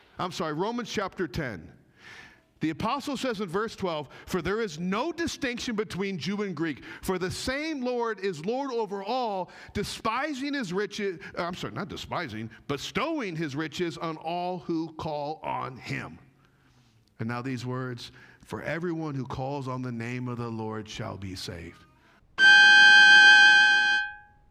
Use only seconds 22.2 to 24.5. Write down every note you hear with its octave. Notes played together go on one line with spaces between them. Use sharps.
G#5 G6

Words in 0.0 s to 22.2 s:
I'm sorry, Romans chapter 10. The apostle says in verse 12, For there is no distinction between Jew and Greek, for the same Lord is Lord over all, despising his riches, uh, I'm sorry, not despising, bestowing his riches on all who call on him. And now these words, For everyone who calls on the name of the Lord shall be saved.